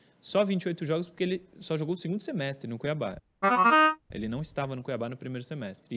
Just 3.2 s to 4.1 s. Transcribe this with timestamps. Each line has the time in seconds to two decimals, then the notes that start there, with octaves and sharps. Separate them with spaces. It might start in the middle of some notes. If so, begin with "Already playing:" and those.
3.43 G3
3.50 B3
3.57 F#3
3.64 A#3
3.71 D#4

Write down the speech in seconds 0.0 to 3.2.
Só 28 jogos porque ele só jogou o segundo semestre no Cuiabá.